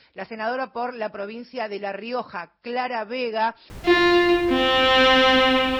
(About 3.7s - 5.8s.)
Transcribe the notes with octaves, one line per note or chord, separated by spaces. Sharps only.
F4
C4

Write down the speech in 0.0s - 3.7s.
la senadora por la provincia de La Rioja, Clara Vega,